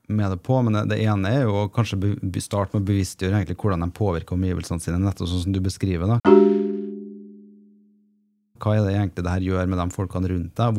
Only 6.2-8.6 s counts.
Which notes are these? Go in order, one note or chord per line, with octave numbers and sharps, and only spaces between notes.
G#3 D4 F#4 G4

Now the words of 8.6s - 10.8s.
Hva er det egentlig det her gjør med de folkene rundt deg?